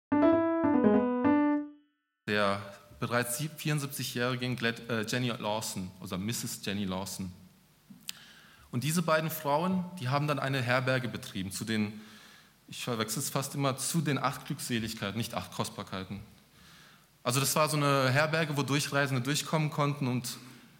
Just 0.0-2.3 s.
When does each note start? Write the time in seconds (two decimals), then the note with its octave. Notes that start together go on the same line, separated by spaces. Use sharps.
0.12 D4
0.22 E4
0.33 E4
0.64 D4
0.74 B3
0.84 G#3
0.94 B3
1.24 D4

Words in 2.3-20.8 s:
der bereits 74-jährigen äh, Jenny Lawson, also Mrs. Jenny Lawson. Und diese beiden Frauen, die haben dann eine Herberge betrieben, zu den, ich verwechsel es fast immer, zu den acht Glückseligkeiten, nicht acht Kostbarkeiten. Also das war so eine Herberge, wo Durchreisende durchkommen konnten und